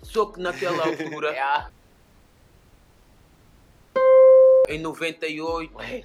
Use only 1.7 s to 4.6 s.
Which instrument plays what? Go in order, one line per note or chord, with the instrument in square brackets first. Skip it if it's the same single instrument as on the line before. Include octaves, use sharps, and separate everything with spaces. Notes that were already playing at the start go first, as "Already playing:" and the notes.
[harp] C5